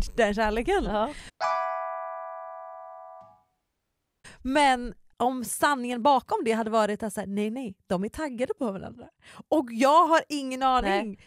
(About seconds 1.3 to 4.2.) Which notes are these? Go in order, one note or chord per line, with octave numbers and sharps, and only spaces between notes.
E5 F#5 G#5 B5 D6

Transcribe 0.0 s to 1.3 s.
den kärleken. Ja.